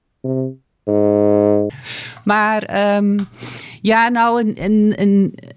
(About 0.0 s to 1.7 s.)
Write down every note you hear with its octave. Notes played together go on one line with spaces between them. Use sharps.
C3
G#2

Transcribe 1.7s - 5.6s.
maar ehm, ja, nou, een, een, een